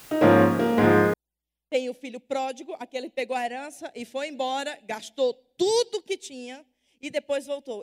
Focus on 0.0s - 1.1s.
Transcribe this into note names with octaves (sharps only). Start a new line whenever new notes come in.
D#4
G#2 F3 A#3 C#4
A#3
G#2 F3 G#3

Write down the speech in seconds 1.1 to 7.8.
Tem o filho pródigo, aquele pegou a herança e foi embora, gastou tudo que tinha e depois voltou.